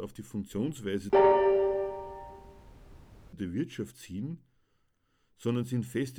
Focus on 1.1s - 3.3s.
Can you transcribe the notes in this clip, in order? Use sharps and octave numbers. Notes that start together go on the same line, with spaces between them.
G4 D5 A#5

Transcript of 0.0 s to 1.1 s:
auf die Funktionsweise